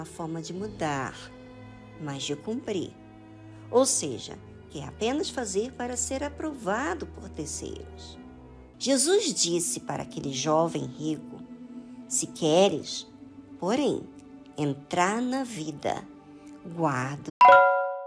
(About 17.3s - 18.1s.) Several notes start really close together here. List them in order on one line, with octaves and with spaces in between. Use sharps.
B5 F#5 C#5 F6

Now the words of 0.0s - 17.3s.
forma de mudar, mas de cumprir. Ou seja, quer apenas fazer para ser aprovado por terceiros. Jesus disse para aquele jovem rico: Se queres, porém, entrar na vida, guarda